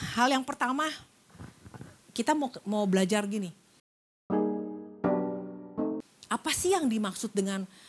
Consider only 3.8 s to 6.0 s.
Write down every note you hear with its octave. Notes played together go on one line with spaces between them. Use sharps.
G3 A#3 D#4 G#4
F#3 B3 D4 G4 B4
A3 C4 D#4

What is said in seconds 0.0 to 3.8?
hal yang pertama kita mau mau belajar gini.